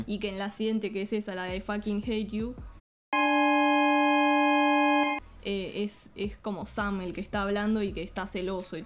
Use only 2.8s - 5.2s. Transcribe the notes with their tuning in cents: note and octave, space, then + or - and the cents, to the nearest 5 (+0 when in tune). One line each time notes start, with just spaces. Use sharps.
D4 +0 G#5 +0 C6 +15